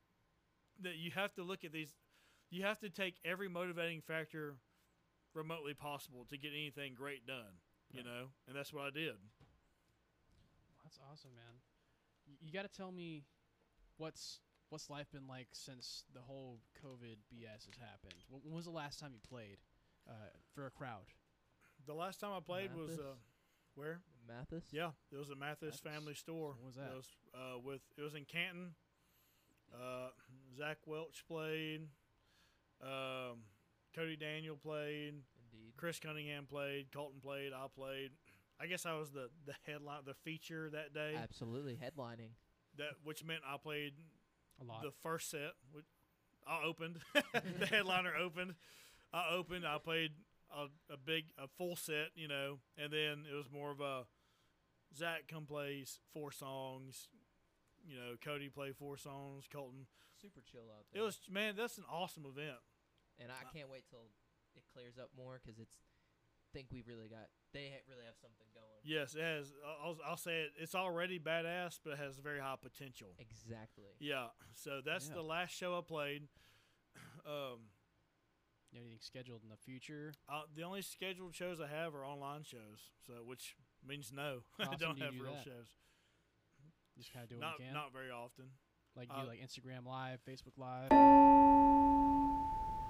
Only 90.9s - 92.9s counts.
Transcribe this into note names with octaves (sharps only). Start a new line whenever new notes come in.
C#4 A5